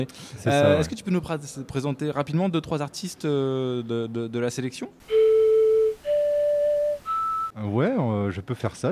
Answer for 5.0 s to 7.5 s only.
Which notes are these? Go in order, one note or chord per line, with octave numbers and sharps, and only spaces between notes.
A4
D5
E6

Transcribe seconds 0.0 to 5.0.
Est-ce euh, est que tu peux nous présenter rapidement deux, trois artistes euh, de, de, de la sélection?